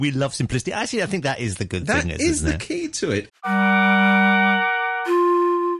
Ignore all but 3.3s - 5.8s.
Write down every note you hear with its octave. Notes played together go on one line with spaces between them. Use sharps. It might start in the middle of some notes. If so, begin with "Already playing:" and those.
G3 A#4 F#5 D6
F4